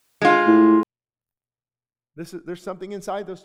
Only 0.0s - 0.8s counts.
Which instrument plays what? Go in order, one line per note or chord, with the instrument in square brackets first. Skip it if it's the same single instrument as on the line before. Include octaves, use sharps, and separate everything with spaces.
[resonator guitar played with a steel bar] G#3 F4
[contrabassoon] A2